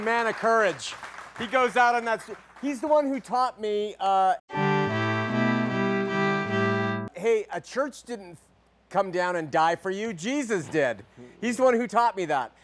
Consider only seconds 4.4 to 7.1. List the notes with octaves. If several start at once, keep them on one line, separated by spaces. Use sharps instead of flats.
D3 G3 D4 G4
A2 A3 E4 G4
B2 A3 E4 G4
G3 E4 G4
D3 G3 E4 G4
A2 G3 E4 G4